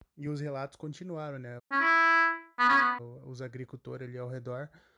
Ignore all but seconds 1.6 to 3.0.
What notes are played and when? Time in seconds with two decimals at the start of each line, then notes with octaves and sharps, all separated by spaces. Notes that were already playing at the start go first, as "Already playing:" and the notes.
1.72 C#4
1.81 E4
2.59 B3
2.69 C#4
2.78 B3